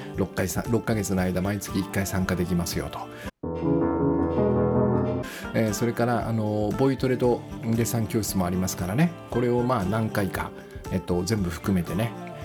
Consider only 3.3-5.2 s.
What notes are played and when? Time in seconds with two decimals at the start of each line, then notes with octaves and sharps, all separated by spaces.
3.43 E2
3.62 C#3 E3
3.81 E2
4.00 C#3 E3
4.19 E2
4.37 B2 G#3
4.56 E2
4.75 B2 G#3
4.94 F2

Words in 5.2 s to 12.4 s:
えー、それからあのボイトレとデッサン教室もありますからね。これをまあ何回か、えっと、全部含めてね